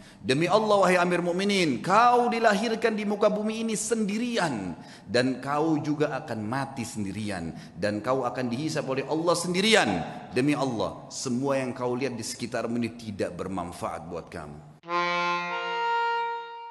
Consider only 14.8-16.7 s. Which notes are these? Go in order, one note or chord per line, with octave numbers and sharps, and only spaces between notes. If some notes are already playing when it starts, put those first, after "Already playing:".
F3
A#4